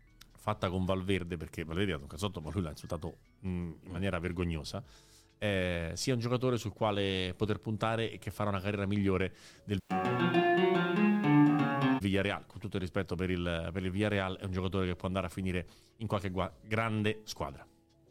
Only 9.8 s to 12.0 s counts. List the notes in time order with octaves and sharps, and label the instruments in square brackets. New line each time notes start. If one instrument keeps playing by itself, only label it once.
[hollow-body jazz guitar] F#2
B2
F3
F4
F#3
F3
G#3
D3
D#2
C#3
C3